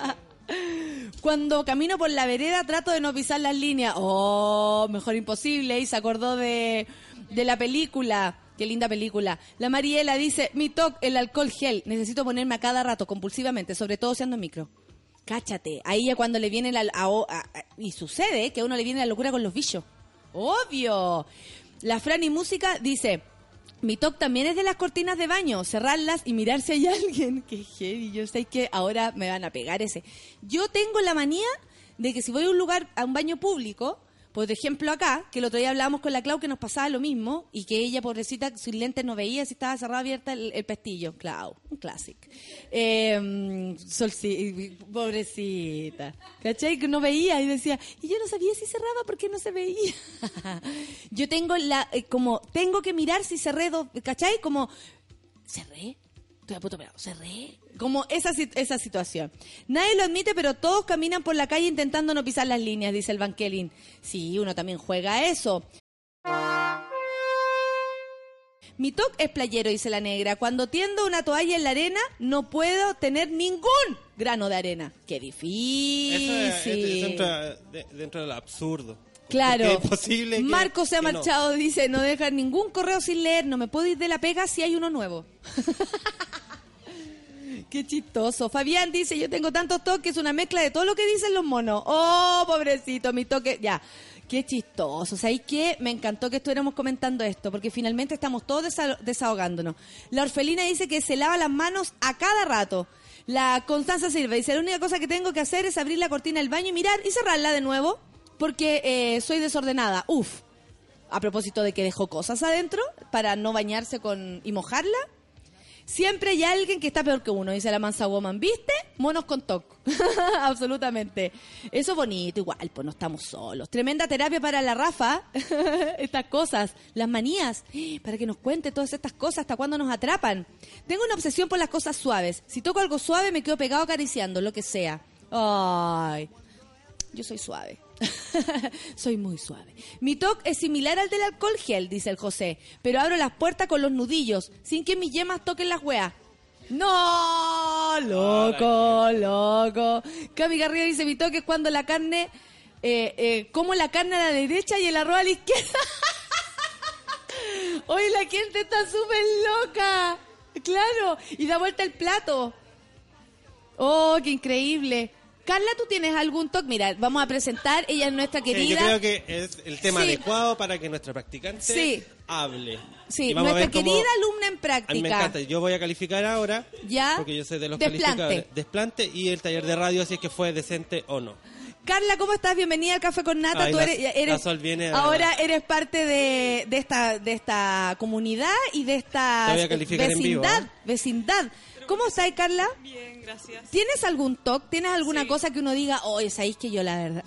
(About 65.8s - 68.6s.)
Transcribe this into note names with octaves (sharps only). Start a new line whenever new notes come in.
D#3 F4
C5